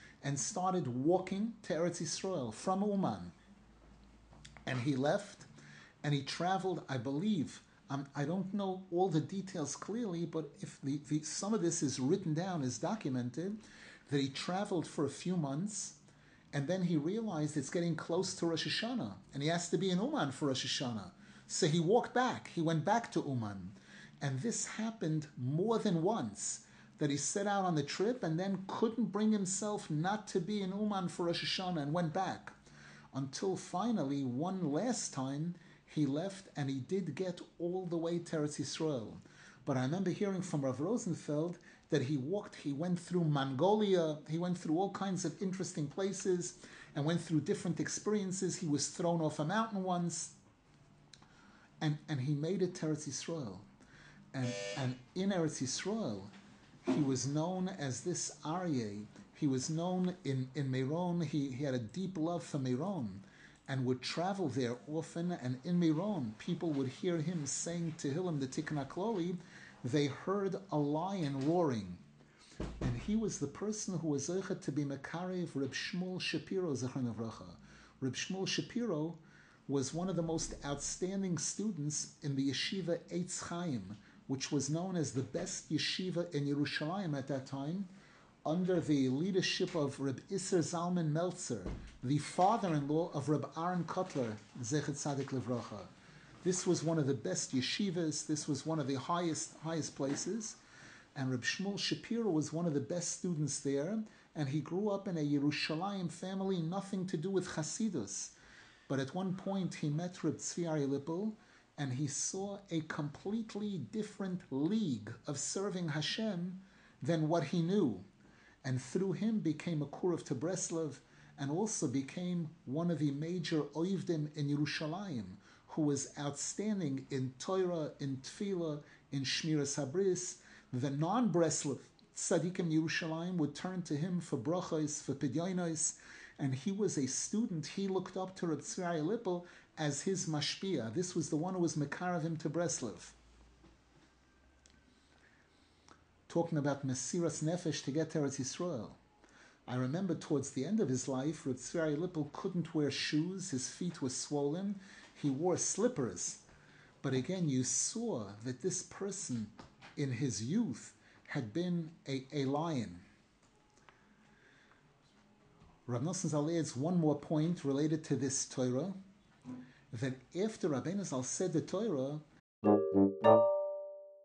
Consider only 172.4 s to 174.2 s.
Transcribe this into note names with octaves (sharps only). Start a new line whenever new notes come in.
G#2 G4 A#4 C#5
G2
A2 D5 G5 A#5 D6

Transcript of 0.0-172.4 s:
and started walking to Eretz Yisrael from Uman. And he left, and he traveled, I believe, um, I don't know all the details clearly, but if the, the, some of this is written down, is documented, that he traveled for a few months, and then he realized it's getting close to Rosh Hashanah, and he has to be in Uman for Rosh Hashanah. So he walked back. He went back to Uman. And this happened more than once that he set out on the trip and then couldn't bring himself not to be in Uman for Rosh Hashanah and went back. Until finally, one last time, he left and he did get all the way to Eretz Yisrael. But I remember hearing from Rav Rosenfeld that he walked, he went through Mongolia, he went through all kinds of interesting places and went through different experiences. He was thrown off a mountain once, and, and he made it to Eretz Yisrael. And, and in Eretz Yisrael, he was known as this Aryeh. He was known in, in Meron, he, he had a deep love for Meron and would travel there often. And in Miron, people would hear him saying to Tehillim, the Tikkun HaKloli, they heard a lion roaring. And he was the person who was to be Makarev Reb Shmuel Shapiro Zechron Avracha. Reb Shmuel Shapiro was one of the most outstanding students in the yeshiva Eitz Chaim, which was known as the best yeshiva in Yerushalayim at that time. Under the leadership of Reb Isser Zalman Meltzer, the father-in-law of Reb Aaron Kotler, Zechet Tzadik Livrocha. This was one of the best yeshivas. This was one of the highest highest places, and Reb Shmuel Shapiro was one of the best students there. And he grew up in a Yerushalayim family, nothing to do with Hasidus. But at one point, he met Reb Tzvi Lippel, and he saw a completely different league of serving Hashem than what he knew and through him became a Kurev to Breslov, and also became one of the major Oivdim in Yerushalayim, who was outstanding in Torah, in Tefillah, in Shmiras Habris. The non-Breslov tzaddikim Yerushalayim would turn to him for brachos, for pidyonos, and he was a student. He looked up to Tzvi Lippel as his mashpia. This was the one who was mekarav him to Breslov talking about Mesiras Nefesh to get to Eretz Yisrael. I remember towards the end of his life, Rav Tzvi Lippel couldn't wear shoes, his feet were swollen, he wore slippers. But again, you saw that this person in his youth had been a, a lion. Rav Nosson adds one more point related to this Torah, that after Rabbeinu Zal said the Torah,